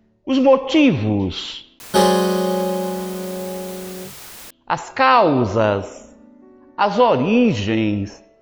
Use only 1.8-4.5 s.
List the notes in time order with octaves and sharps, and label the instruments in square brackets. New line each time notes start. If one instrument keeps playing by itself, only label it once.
[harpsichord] F#3 G#3 C#4 G#4 C5 D5